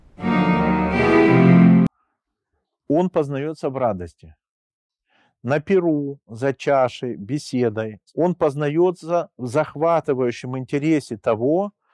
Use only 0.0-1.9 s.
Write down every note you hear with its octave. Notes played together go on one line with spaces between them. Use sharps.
F#2 D3 F3 A#3 D#4
D#2 D#3 F#3
B2 G#3 B3 E4 G4
C3 F3 A3